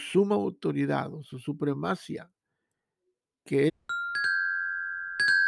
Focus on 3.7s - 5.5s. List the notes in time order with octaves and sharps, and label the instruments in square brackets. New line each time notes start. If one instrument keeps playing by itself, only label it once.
[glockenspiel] F6
G#6
G6
G#6
G6